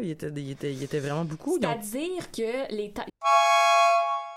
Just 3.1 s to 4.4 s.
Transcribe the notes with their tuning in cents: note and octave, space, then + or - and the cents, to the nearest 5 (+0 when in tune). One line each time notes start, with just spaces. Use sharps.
F5 -35 G#5 +0 C#6 +0